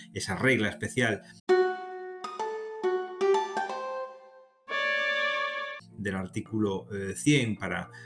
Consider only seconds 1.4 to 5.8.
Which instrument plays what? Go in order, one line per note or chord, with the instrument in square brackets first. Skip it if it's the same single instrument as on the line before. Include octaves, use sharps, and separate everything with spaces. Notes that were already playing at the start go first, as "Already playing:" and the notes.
[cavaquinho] F#4
D#6
A4
F#4
G4
A5
G5
C5
[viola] C#5 D5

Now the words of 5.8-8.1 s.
del artículo 100 eh, para